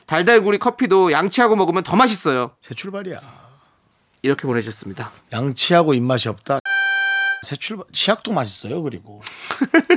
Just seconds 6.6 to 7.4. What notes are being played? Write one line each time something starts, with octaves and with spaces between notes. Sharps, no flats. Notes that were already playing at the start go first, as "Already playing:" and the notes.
G5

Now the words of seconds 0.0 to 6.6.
달달구리 커피도 양치하고 먹으면 더 맛있어요. 새 출발이야. 이렇게 보내주셨습니다. 양치하고 입맛이 없다.